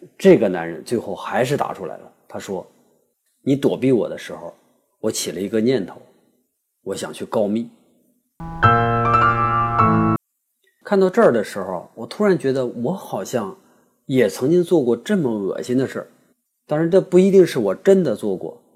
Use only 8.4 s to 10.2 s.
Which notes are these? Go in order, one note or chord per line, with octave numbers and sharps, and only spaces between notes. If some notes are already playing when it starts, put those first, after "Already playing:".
Already playing: E3
A#2 E6 G6
D6
E6
D6 F6
A2 E3 C#6 E6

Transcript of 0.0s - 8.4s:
这个男人最后还是打出来了。他说：“你躲避我的时候，我起了一个念头，我想去告密。”